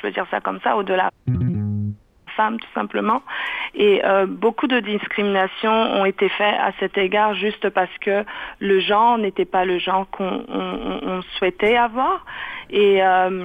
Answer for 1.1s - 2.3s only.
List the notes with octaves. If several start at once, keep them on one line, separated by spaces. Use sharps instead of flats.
B2
F2
B2
F3
G#2